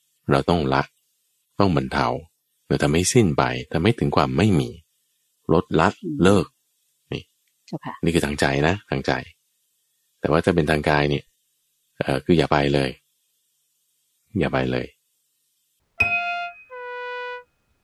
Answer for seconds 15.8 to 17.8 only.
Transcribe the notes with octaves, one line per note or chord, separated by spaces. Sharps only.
F5 D#7
B4